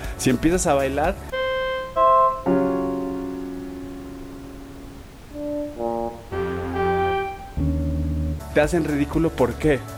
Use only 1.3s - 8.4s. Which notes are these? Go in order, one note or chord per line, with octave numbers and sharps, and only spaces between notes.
C5
C5 E5
C#3 F#3 C#4 F4 G4
D4
A#2
F2 G4
G4 G5
D#2 D3 C#4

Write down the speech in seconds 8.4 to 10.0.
te hacen ridículo, ¿por qué?